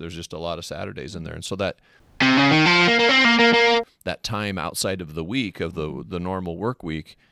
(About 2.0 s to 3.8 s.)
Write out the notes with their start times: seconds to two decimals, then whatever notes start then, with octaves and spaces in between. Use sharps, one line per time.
2.22 C3
2.37 C#3
2.51 D#3
2.66 F3
2.88 A#3
3.00 A#3
3.09 C4
3.25 A#3
3.39 A#3
3.53 A#3